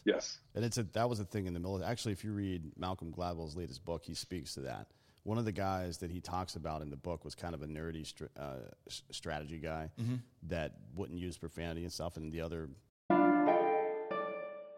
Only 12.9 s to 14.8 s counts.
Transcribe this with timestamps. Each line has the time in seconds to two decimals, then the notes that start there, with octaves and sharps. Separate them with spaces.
13.10 D4 F4 F5 B5
13.46 G#4 A4 D#5 G5
14.11 D5